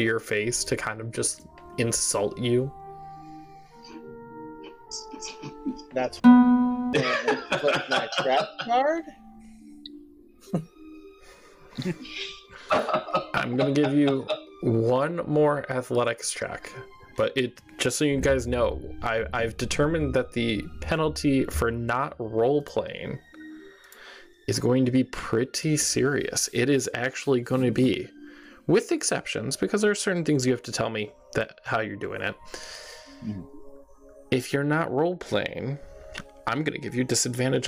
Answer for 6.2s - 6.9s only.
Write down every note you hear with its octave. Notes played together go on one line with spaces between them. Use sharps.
B3